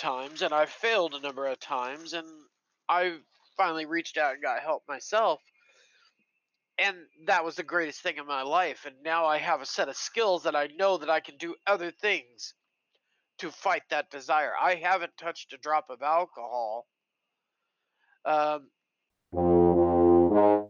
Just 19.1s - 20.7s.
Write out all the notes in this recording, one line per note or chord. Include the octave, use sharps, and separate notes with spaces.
F2
F2
G#2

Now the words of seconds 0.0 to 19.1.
times, and I've failed a number of times, and I've finally reached out and got help myself. And that was the greatest thing in my life. And now I have a set of skills that I know that I can do other things to fight that desire. I haven't touched a drop of alcohol um,